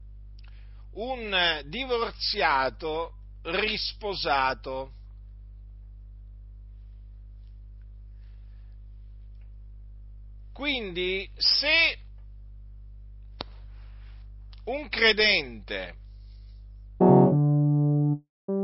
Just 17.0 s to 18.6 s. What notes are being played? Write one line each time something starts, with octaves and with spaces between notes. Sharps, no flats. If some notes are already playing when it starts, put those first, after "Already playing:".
Already playing: E2 B2 F#3
C#3
D3
G3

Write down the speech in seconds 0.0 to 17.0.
un divorziato risposato. Quindi se un credente